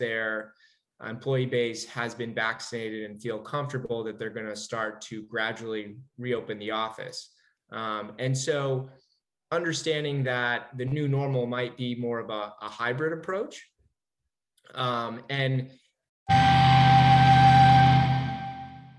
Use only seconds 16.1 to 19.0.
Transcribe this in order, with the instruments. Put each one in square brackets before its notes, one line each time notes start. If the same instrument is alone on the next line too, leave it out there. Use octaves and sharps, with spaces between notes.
[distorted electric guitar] E2 C3 [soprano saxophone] G5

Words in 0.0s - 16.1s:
their employee base has been vaccinated and feel comfortable, that they're going to start to gradually reopen the office. Um, and so, understanding that the new normal might be more of a, a hybrid approach. Um, and